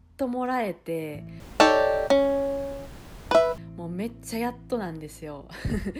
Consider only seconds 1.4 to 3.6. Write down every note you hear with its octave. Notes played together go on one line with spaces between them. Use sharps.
D#4 G4 A4 C#5 D5
C#4
B4 E5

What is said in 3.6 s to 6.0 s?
もうめっちゃやっとなんですよ。